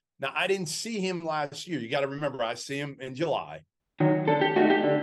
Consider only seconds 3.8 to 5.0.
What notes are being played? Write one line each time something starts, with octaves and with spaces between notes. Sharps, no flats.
D#3 F#3
D3 A4
G4
A3 D#4 F#4
G4
D3